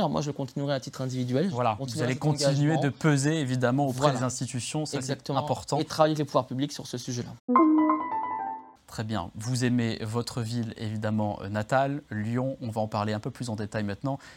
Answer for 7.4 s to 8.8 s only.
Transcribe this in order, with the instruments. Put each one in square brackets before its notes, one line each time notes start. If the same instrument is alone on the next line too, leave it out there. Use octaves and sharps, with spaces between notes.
[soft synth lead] B3
[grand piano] C6
[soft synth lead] E4
D#4
[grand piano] B5
C6
B5
A5
B5
A5
G5
A5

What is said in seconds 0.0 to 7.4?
Alors moi, je continuerai à titre individuel. Voilà, vous allez continuer de peser évidemment auprès des institutions, c'est important. Et travailler avec les pouvoirs publics sur ce sujet-là.